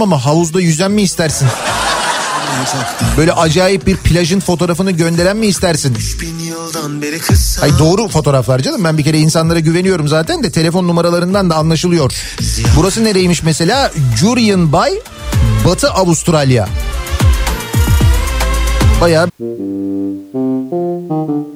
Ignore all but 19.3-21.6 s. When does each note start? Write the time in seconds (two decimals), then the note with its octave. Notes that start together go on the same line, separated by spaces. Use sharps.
19.40 A#2
19.58 G2
20.34 C3
20.72 F3
21.10 D#3
21.28 D3